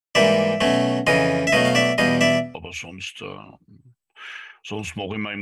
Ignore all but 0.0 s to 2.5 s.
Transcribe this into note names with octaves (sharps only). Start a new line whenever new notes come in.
G#2 E3 G3 A#3 D5 E5
B2 F#3 A3 C#4
F2 C#3 E3 D#5 F5
E5
B2 F#3 A3 D#5 F5
F5
D5 E5
E2 B2 G3 D#5 F5
D5 E5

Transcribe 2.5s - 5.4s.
aber sonst, äh, sonst mache ich mir im